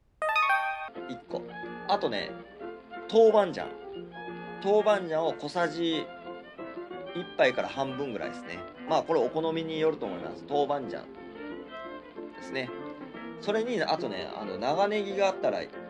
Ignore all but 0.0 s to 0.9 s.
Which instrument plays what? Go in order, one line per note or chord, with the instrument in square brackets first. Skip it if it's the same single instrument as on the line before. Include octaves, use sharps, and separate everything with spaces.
[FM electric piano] D#5
A5
D#6
C#6
G5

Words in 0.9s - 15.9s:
1個。あとね豆板醤。豆板醤を小さじ 1杯から半分ぐらいですね。まあこれお好みによると思います。豆板醤ですね。それにあとねあの長ネギがあったら